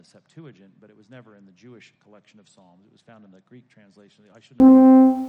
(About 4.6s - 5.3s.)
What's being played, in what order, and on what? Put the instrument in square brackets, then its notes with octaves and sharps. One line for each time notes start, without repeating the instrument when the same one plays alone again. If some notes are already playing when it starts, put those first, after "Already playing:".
Already playing: [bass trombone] C4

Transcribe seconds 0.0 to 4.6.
Septuagint, but it was never in the Jewish collection of Psalms. It was found in the Greek translation. I shouldn't